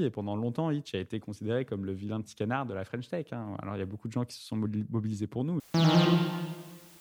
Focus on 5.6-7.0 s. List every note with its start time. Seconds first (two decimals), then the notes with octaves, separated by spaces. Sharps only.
5.74 E3
5.84 D#3
5.94 F3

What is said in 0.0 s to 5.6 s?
Et pendant longtemps, Hitch a été considéré comme le vilain petit canard de la French Tech. Hein. Alors, il y a beaucoup de gens qui se sont mobilisés pour nous.